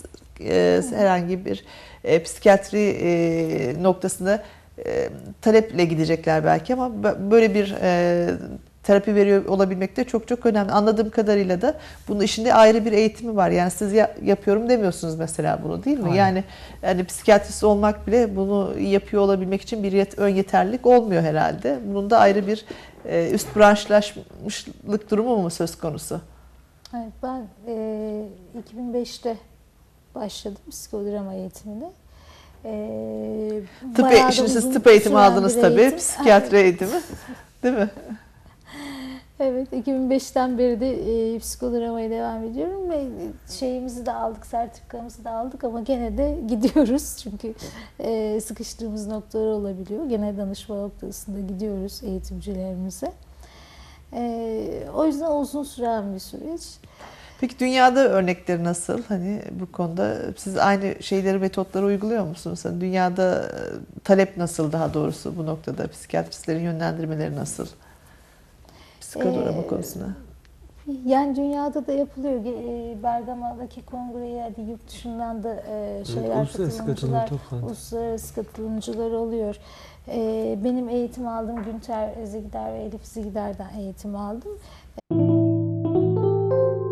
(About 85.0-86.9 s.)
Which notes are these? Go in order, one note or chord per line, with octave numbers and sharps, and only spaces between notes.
A2 E3 E4
D4
E4
E4
A2 E3 F#4
A4
G4
C5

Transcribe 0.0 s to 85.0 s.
e, herhangi bir e, psikiyatri e, noktasında e, taleple gidecekler belki ama böyle bir e, terapi veriyor olabilmek de çok çok önemli. Anladığım kadarıyla da bunun işinde ayrı bir eğitimi var. Yani siz ya- yapıyorum demiyorsunuz mesela bunu değil mi? Hayır. Yani yani psikiyatrist olmak bile bunu yapıyor olabilmek için bir yet, ön yeterlilik olmuyor herhalde. Bunun da ayrı bir e, üst branşlaşmışlık durumu mu söz konusu? Evet, ben e, 2005'te başladım psikodrama eğitimine. E, Tıp, da şimdi siz tıp eğitimi aldınız tabii. eğitim. Psikiyatri eğitimi. Değil mi? Evet, 2005'ten beri de e, psikodramaya devam ediyorum ve şeyimizi de aldık, sertifikamızı da aldık ama gene de gidiyoruz çünkü e, sıkıştığımız noktalar olabiliyor. Gene danışma noktasında gidiyoruz eğitimcilerimize. E, o yüzden uzun süren bir süreç. Peki dünyada örnekleri nasıl? Hani bu konuda siz aynı şeyleri, metotları uyguluyor musunuz? Hani dünyada e, talep nasıl daha doğrusu bu noktada? Psikiyatristlerin yönlendirmeleri nasıl? Psikodrama Ee, konusuna. Yani dünyada da yapılıyor. E, Bergama'daki kongreye hadi yurt dışından da e, şeyler uluslararası katılım katılımcılar, uluslararası katılımcılar oluyor. E, benim eğitim aldığım Günter Zigider ve Elif Zigider'den eğitim aldım.